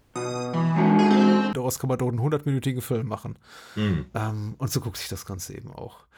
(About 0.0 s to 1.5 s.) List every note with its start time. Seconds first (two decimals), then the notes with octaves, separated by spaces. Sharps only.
0.16 B2 D#6
0.53 E3
0.76 G#3 C#4 F#4
0.99 G#4
1.10 C4